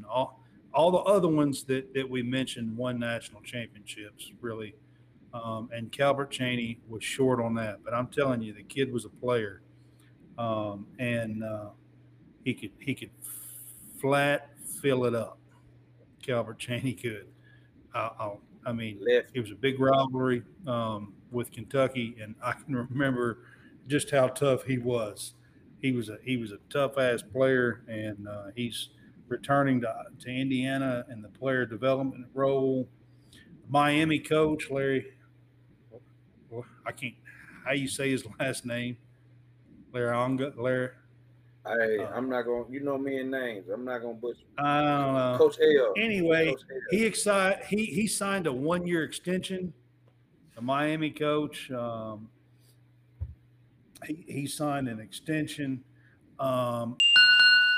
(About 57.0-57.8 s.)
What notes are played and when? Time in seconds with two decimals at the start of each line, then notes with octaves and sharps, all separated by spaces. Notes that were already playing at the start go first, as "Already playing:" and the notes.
Already playing: F7
57.16 F#6
57.40 F#6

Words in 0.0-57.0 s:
all all the other ones that that we mentioned won national championships really. Um, and Calbert Cheaney was short on that, but I'm telling you, the kid was a player, um, and uh, he could he could flat fill it up. Calbert Cheaney could. I, I, I mean, it was a big rivalry um, with Kentucky, and I can remember just how tough he was. He was a he was a tough ass player, and uh, he's returning to to Indiana in the player development role. Miami coach Larry. I can't. How you say his last name? Larry Onga. Larry. Hey, Uh, I'm not going. to You know me in names. I'm not going to butcher. I. Coach L. Anyway, Coach L. he exci- he he signed a one year extension. The Miami coach, um, he he signed an extension. Um,